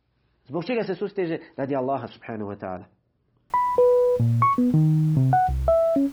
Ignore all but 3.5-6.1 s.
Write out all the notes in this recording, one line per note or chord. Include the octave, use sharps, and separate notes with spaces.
B5
B4
A#2
C#6
B3
D#3
C3
F#5
C2
E5
C#4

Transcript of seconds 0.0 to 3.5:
Zbog čega se susteže? Radi Allaha subhanahu wa ta'ala.